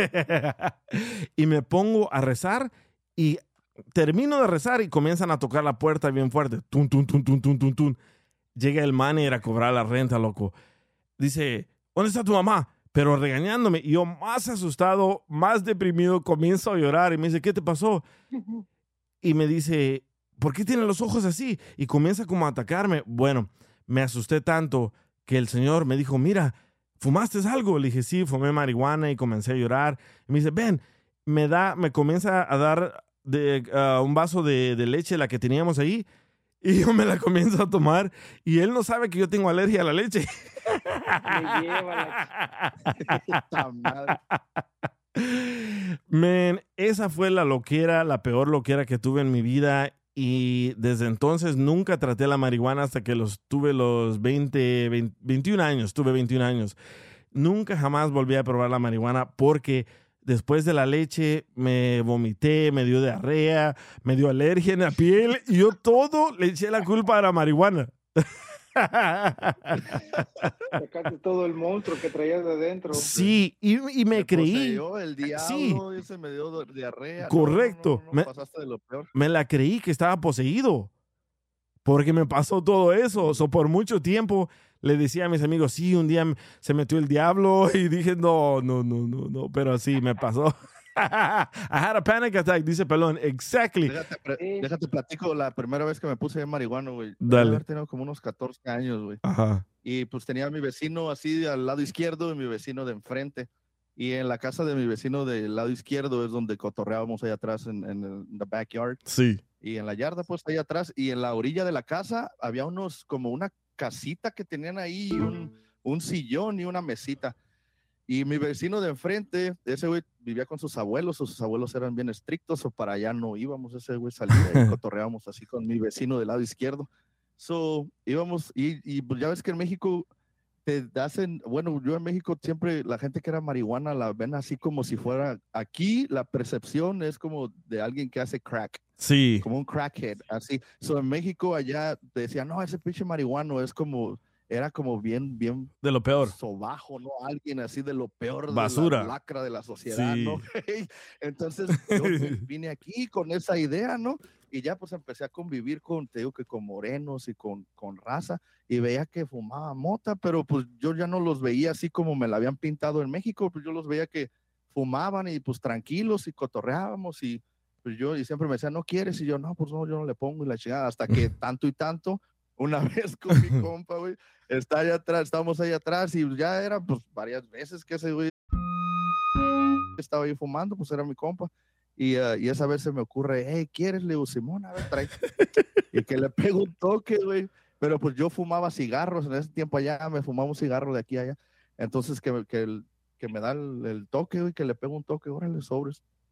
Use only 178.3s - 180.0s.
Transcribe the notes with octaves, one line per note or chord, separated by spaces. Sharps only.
F3 D#6
F#2 C#4